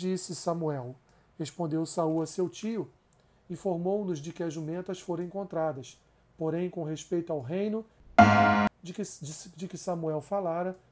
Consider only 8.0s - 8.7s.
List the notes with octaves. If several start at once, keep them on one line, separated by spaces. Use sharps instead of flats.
G#2 F5